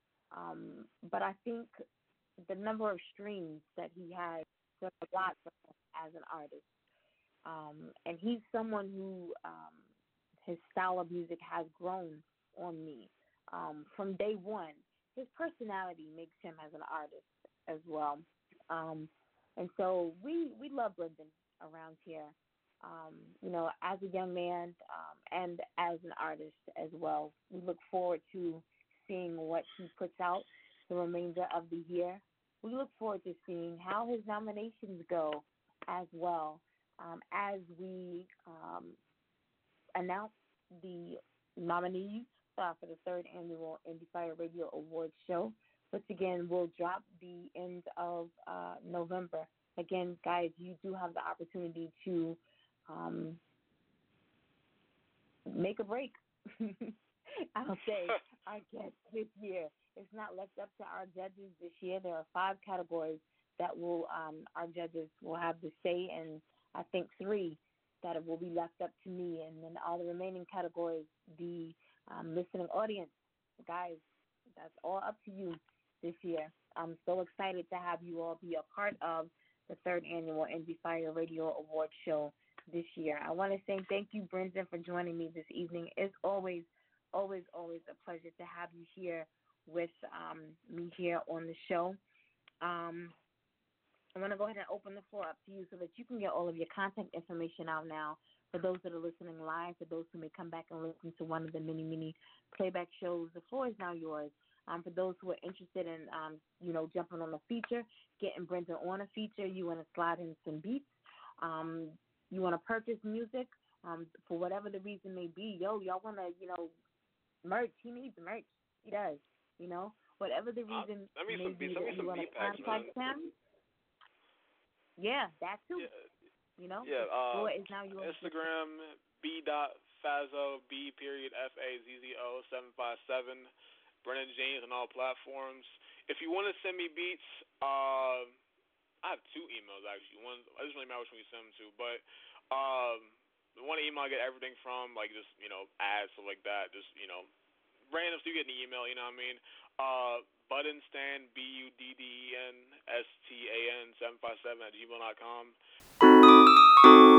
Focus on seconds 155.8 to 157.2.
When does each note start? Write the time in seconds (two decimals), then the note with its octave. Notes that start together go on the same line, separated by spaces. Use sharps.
156.01 C4 D#4 F#4 A4 B5
156.23 D#6
156.28 D6
156.47 E6
156.57 D#6
156.77 C#6
156.84 C4 D#4 F#4 A4 D6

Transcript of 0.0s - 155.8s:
Um, but I think the number of streams that he has does a lot for him as an artist. Um, and he's someone who um, his style of music has grown on me um, from day one. His personality makes him as an artist as well. Um, and so we we love Brendan around here. Um, you know, as a young man um, and as an artist as well. We look forward to seeing what he puts out the remainder of the year. We look forward to seeing how his nominations go as well um, as we um, announce the nominees uh, for the third annual Indie Fire Radio Awards show, which again will drop the end of uh, November. Again, guys, you do have the opportunity to um, make a break. I'll say I guess this year. It's not left up to our judges this year. There are five categories that will um, our judges will have to say, and I think three that will be left up to me, and then all the remaining categories, the um, listening audience, guys, that's all up to you this year. I'm so excited to have you all be a part of the third annual Indie Fire Radio Award Show this year. I want to say thank you, Brendan, for joining me this evening. It's always, always, always a pleasure to have you here with um, me here on the show. Um, I want to go ahead and open the floor up to you so that you can get all of your contact information out now for those that are listening live, for those who may come back and listen to one of the many, many playback shows. The floor is now yours. Um, for those who are interested in, um, you know, jumping on a feature, getting Brendan on a feature, you want to slide in some beats, um, you want to purchase music, um, for whatever the reason may be. Yo, y'all want to, you know, merch. He needs merch. He does. You know, whatever the Uh, reason let me may some be that you some want to contact him. Yeah, that too. Yeah, You know, yeah. Uh, is now yours. Instagram b dot fazo b period f a z z o seven five seven. Brendan James on all platforms. If you want to send me beats, uh, I have two emails actually. One it doesn't really matter which one you send them to, but um, the one email I get everything from, like just you know ads stuff like that, just you know random. So you get an email, you know what I mean? Uh, Buddenstan B U D D E N S T A N seven five seven at gmail dot com.